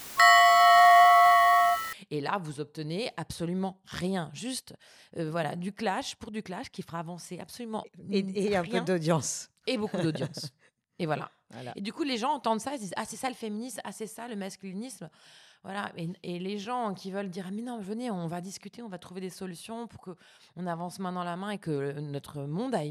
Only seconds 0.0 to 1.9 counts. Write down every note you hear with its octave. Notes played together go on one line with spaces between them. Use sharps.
F5 C#6 E6 A#6 B6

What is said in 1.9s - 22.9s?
et là, vous obtenez absolument rien. Juste, euh, voilà, du clash pour du clash qui fera avancer absolument et, un peu d'audience. Et beaucoup d'audience. et voilà. Et du coup, les gens entendent ça, ils disent Ah, c'est ça le féminisme, ah, c'est ça le masculinisme. Voilà. Et, les gens qui veulent dire ah, Mais non, venez, on va discuter, on va trouver des solutions pour qu'on avance main dans la main et que notre monde aille